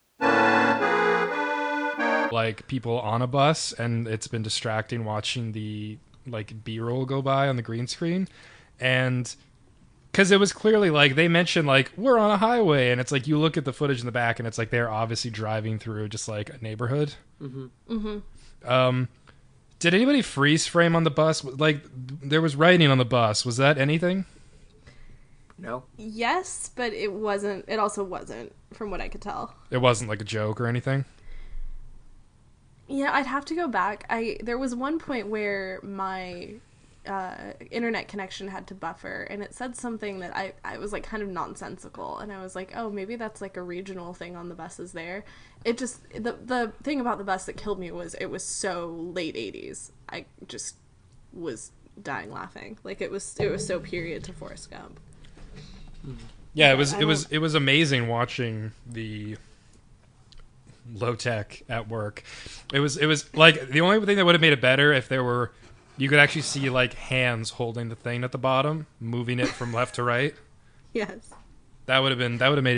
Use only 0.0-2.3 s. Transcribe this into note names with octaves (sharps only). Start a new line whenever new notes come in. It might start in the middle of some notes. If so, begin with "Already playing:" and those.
A2 D3 A#3 C#4 B4 A5
F3 A#3 C4 G#4 B4
D4 B4
A#3 D4 D#4 C#5 G5